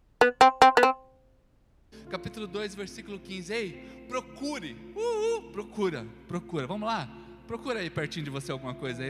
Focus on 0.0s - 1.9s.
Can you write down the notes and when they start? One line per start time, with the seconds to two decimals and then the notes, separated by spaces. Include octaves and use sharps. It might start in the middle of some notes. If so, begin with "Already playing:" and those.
0.21 B3
0.41 C4
0.62 C4
0.77 B3
0.83 C4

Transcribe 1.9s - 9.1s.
capítulo 2, versículo 15. Ei, procure. Uh, uh, procura, procura. Vamos lá. Procura aí pertinho de você alguma coisa aí.